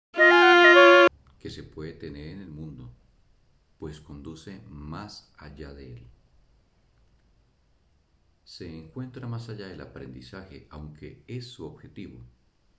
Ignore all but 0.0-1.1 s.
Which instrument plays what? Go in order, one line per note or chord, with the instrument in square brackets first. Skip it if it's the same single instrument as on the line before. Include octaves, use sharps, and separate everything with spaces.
[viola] F4 [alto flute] D#5
[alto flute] G#5
F#5
F5
D#5
C#5